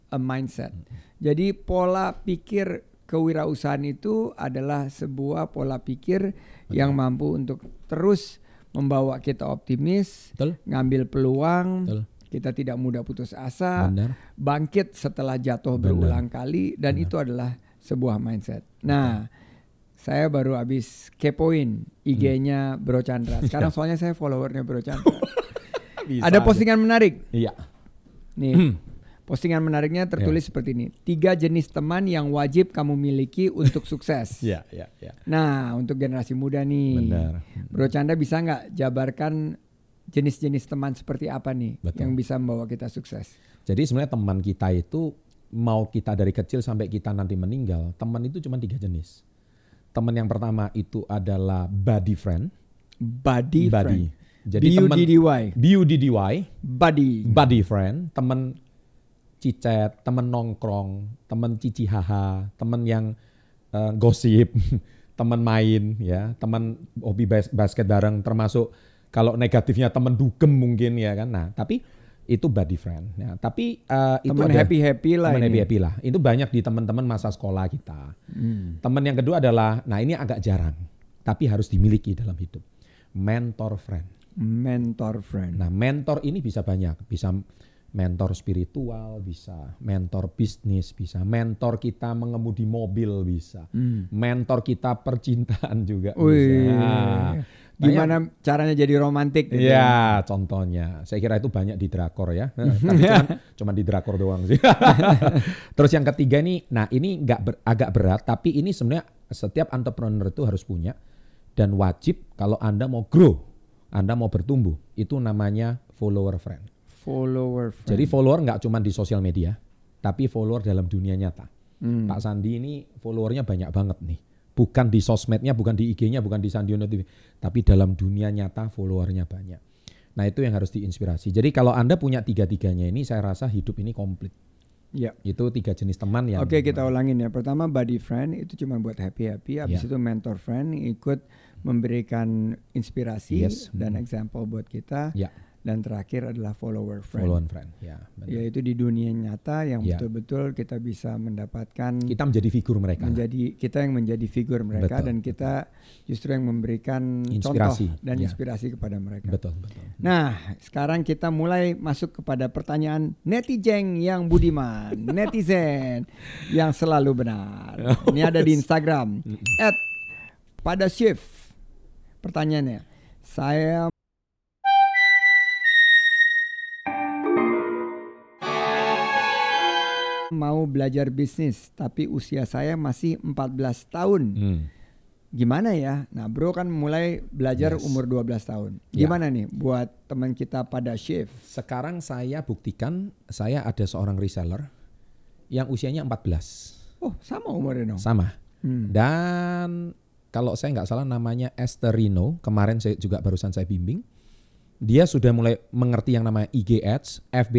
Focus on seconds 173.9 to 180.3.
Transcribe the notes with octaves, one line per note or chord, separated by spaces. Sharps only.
G5
B6
B6
A#6
D4 G5
F4 G#4
A#3 D#5 C6
A#4 B4 D#5
A3 F#4 G#5 D6 D#6
C#5 A5
B4
F4 G6